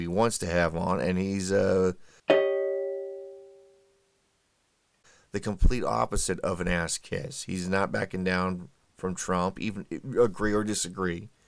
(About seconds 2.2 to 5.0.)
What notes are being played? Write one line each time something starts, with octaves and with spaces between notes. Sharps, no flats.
G4 C#5 D#5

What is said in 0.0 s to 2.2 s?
he wants to have on, and he's uh,